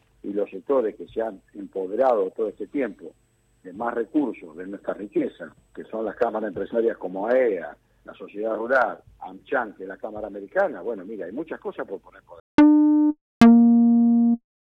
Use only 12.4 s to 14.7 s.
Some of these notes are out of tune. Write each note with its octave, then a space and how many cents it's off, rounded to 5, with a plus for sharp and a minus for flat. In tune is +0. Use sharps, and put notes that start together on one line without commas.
D4 +40
A#3 +10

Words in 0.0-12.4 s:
y los sectores que se han empoderado todo este tiempo de más recursos de nuestra riqueza, que son las cámaras empresarias como AEA, la sociedad rural, AmCham, que es la Cámara Americana, bueno, mira, hay muchas cosas por poner por